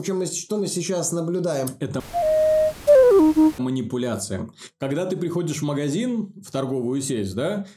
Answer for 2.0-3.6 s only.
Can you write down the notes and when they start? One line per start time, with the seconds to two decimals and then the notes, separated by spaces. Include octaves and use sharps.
2.14 F5
2.22 D#5
2.87 D5
2.95 C5
3.03 B4
3.11 G4
3.19 D#4
3.36 D#4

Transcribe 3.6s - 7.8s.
манипуляция. Когда ты приходишь в магазин, в торговую сеть, да,